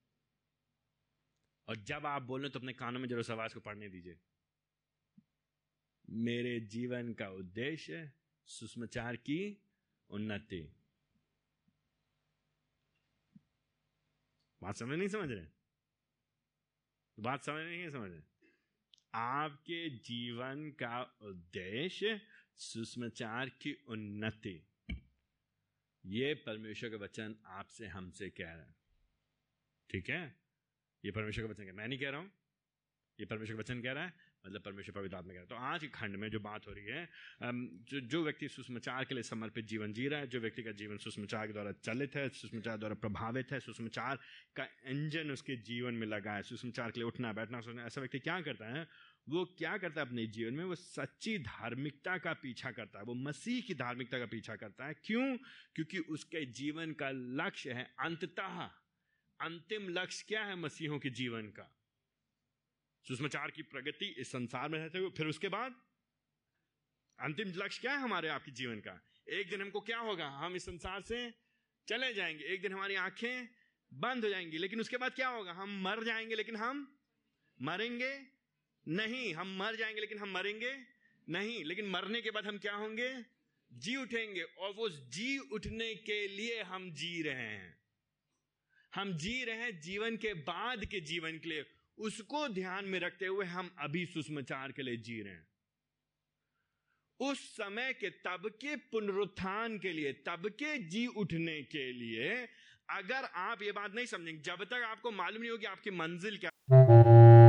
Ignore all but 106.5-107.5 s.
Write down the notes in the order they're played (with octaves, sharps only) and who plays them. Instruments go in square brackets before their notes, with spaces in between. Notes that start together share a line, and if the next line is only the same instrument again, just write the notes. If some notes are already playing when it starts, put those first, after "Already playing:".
[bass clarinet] C3
A#2
A#2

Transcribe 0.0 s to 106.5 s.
और जब आप बोल तो अपने कानों में ज़रूर आवाज़ को पढ़ने दीजिए। मेरे जीवन का उद्देश्य सुषमाचार की उन्नति। बात समझ नहीं समझ रहे? बात समझ नहीं समझ रहे? आपके जीवन का उद्देश्य सुषमाचार की उन्नति। ये परमेश्वर का वचन आपसे, हमसे कह रहा है। ठीक है? ये परमेश्वर का वचन मैं नहीं कह रहा हूँ। ये परमेश्वर का वचन कह रहा है मतलब परमेश्वर पवित्र आत्मा कह रहा है। तो आज के खंड में जो बात हो रही है जो जो व्यक्ति सुषमाचार के लिए समर्पित जीवन जी रहा है, जो व्यक्ति का जीवन सुषमाचार के द्वारा चलित है सुषमाचार द्वारा प्रभावित है सुषमाचार का इंजन उसके जीवन में लगा है सुषमाचार के लिए उठना, बैठना सोचना ऐसा व्यक्ति क्या करता है? वो क्या करता है अपने जीवन में? वो सच्ची धार्मिकता का पीछा करता है। वो मसीह की धार्मिकता का पीछा करता है। क्यों? क्योंकि उसके जीवन का लक्ष्य है अंततः। अंतिम लक्ष्य क्या है मसीहों के जीवन का? सुषमाचार की प्रगति इस संसार में रहते हुए, फिर उसके बाद? अंतिम लक्ष्य क्या है हमारे आपके जीवन का? एक दिन हमको क्या होगा? हम इस संसार से चले जाएँगे। एक दिन हमारी आँखें बंद हो जाएँगी, लेकिन उसके बाद क्या होगा? हम मर जाएँगे, लेकिन हम मरेंगे नहीं, हम मर जाएँगे, लेकिन हम मरेंगे? नहीं, लेकिन मरने के बाद हम क्या होंगे? जी उठेंगे, और वो जी उठने के लिए हम जी रहे हैं। हम जी रहे हैं जीवन के बाद के जीवन के लिए। उसको ध्यान में रखते हुए हम अभी सुषमाचार के लिए जी रहे हैं। उस समय के तब के पुनरुत्थान के लिए, तब के जी उठने के लिए अगर आप ये बात नहीं समझेंगे, जब तक आपको मालूम नहीं होगी आपकी मंजिल क्या